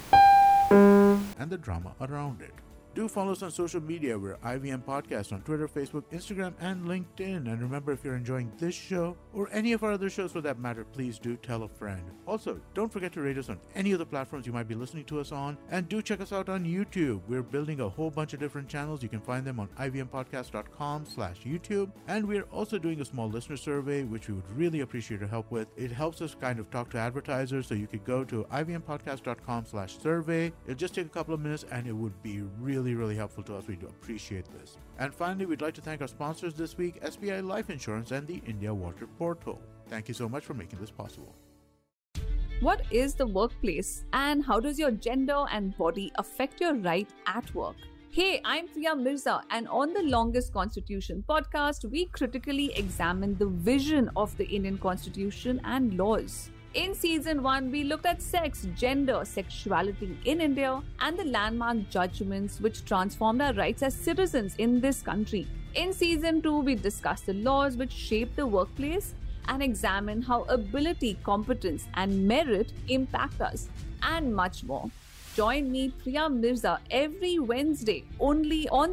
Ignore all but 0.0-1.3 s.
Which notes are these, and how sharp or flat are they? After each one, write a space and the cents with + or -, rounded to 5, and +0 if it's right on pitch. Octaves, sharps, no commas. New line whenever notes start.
G5 +20
G3 +45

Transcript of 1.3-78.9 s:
and the drama around it. Do follow us on social media. We're IVM Podcast on Twitter, Facebook, Instagram, and LinkedIn. And remember, if you're enjoying this show or any of our other shows for that matter, please do tell a friend. Also, don't forget to rate us on any of the platforms you might be listening to us on. And do check us out on YouTube. We're building a whole bunch of different channels. You can find them on ivmpodcast.com slash YouTube. And we're also doing a small listener survey, which we would really appreciate your help with. It helps us kind of talk to advertisers. So you could go to ivmpodcast.com slash survey. It'll just take a couple of minutes and it would be really really, really helpful to us. We do appreciate this. And finally, we'd like to thank our sponsors this week SBI Life Insurance and the India Water Portal. Thank you so much for making this possible. What is the workplace and how does your gender and body affect your right at work? Hey, I'm Priya Mirza, and on the Longest Constitution podcast, we critically examine the vision of the Indian Constitution and laws. In season 1, we looked at sex, gender, sexuality in India, and the landmark judgments which transformed our rights as citizens in this country. In season 2, we discussed the laws which shape the workplace and examine how ability, competence, and merit impact us, and much more. Join me, Priya Mirza, every Wednesday only on